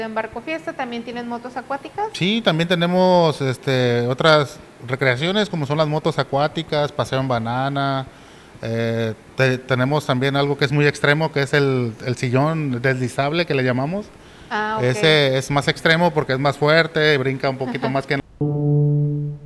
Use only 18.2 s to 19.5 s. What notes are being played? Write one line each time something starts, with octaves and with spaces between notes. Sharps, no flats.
D3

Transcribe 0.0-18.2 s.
en barco fiesta, también tienen motos acuáticas. Sí, también tenemos este, otras recreaciones como son las motos acuáticas, paseo en banana, eh, tenemos también algo que es muy extremo, que es el, sillón deslizable que le llamamos. Ah, Ese es más extremo porque es más fuerte, brinca un poquito más que en